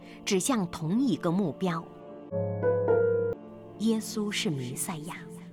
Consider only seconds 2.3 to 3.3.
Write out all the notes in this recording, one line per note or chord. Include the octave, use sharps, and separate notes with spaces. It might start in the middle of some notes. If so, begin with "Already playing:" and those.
Already playing: G#2 F3 G#3 C#5
B4
A#4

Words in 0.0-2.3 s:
指向同一个目标：